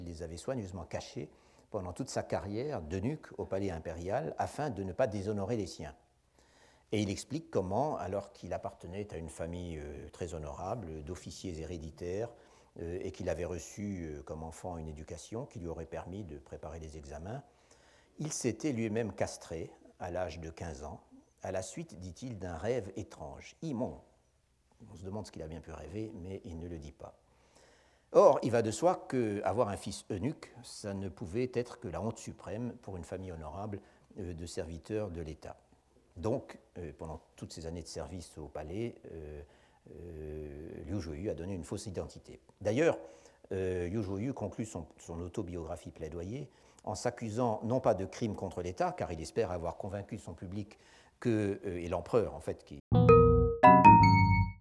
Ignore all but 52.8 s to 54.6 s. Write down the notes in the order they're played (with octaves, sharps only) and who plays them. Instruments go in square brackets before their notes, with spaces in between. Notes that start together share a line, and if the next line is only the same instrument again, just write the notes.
[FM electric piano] A#1 E2 B3
[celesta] A#4
[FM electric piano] F#2 C3 [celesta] D#5 F#5 B5
[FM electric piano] A1 F2 G#2 [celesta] A#5
[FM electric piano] G#1 F#2 C#7